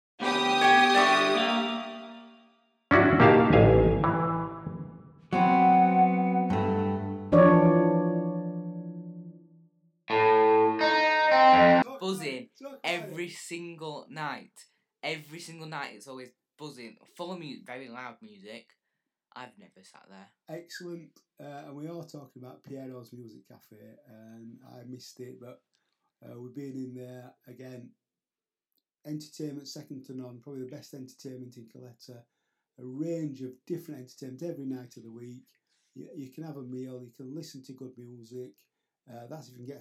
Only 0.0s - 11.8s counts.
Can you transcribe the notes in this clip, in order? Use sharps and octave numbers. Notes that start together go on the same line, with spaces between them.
D2 B3 G4 D#6
C#5 G5
D3 G3 D5 E5 C#6
A#3 F5
C#4 D4 E4 F#4
A#3 D#4 G4 E5 F5 A5
A1 F5 G#5
E3
F#3 B3 C4 F#5
G2 A3
E3 F3 D4 C#5 D5
A2
D#4
C4
F2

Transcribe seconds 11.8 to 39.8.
buzzing about it, talk about every single night. Every single night, it's always buzzing, full of music, very loud music. I've never sat there. Excellent. Uh, and we are talking about Piero's Music Cafe, and I missed it, but uh, we've been in there again. Entertainment second to none, probably the best entertainment in Caleta. A range of different entertainment every night of the week. You, you can have a meal, you can listen to good music. Uh, that's if you can get